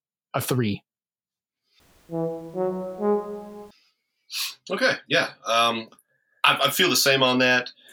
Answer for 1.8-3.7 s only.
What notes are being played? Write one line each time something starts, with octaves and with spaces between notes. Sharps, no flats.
E3
F#3
G#3